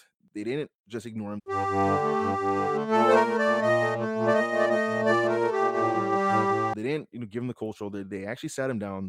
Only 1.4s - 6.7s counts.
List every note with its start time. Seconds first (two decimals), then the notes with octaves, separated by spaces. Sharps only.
1.49 G2 G4
1.67 G2
1.85 D3
2.03 A3
2.21 G2
2.38 G2
2.56 D3
2.74 A3
2.91 A#2 A4
3.08 A3 C5
3.15 A#4
3.27 A3
3.39 D5
3.45 A#2
3.62 A#2 D#5
3.80 A3
3.98 A3
4.16 A#2
4.27 D5
4.34 A#2 D#5
4.52 A3
4.59 D5
4.69 A3 D#5
4.87 A#2
5.06 A#2 D5
5.23 A3
5.28 A#4
5.41 A3
5.53 G4
5.58 A#2
5.76 A2
5.94 G3
6.12 G3
6.29 A2
6.47 A2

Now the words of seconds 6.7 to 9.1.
They didn't, you know, give him the cold shoulder. They actually sat him down.